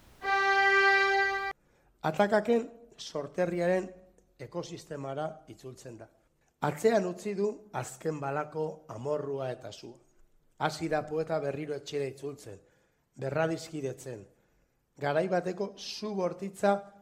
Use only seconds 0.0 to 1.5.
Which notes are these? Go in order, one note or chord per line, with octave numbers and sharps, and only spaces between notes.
G4